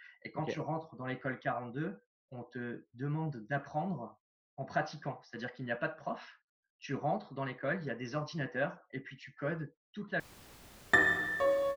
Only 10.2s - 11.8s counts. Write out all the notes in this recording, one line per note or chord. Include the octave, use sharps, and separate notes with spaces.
A6
C#5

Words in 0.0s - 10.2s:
Et quand tu rentres dans l'école 42, on te demande d'apprendre en pratiquant. C'est-à-dire qu'il n'y a pas de prof. Tu rentres dans l'école, il y a des ordinateurs et puis tu codes toute la